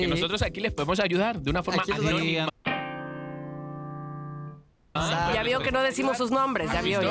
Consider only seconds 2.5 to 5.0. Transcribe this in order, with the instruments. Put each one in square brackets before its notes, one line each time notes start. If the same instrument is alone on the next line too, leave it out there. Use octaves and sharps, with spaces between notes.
[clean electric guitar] D3 F3 C4 D#4 D#5 G5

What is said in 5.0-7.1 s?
ayudamos. Ya vio que no decimos sus nombres, ya ¿Has vio.